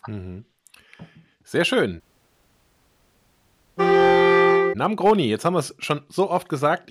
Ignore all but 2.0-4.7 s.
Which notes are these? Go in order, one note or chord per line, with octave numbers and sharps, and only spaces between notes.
F3 G4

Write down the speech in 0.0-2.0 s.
Mhm. Sehr schön.